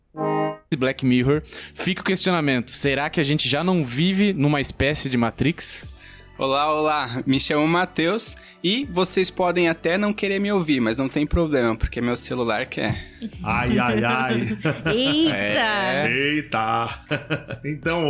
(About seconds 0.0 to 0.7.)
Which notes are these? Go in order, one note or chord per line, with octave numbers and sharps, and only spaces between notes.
D#3 G#3 C4 D#4